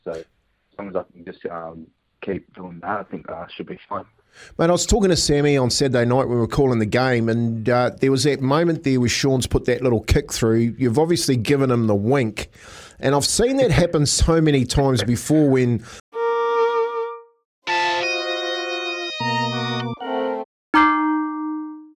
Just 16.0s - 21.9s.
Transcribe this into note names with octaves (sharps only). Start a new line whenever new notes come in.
A#4 D6
F3 F4 C5 E5 A5
F#4 D#5
B2 A#3 A#5
F#4 D6
A3 C4 A#4 F#5
D#4 A#5 D6 G6 C7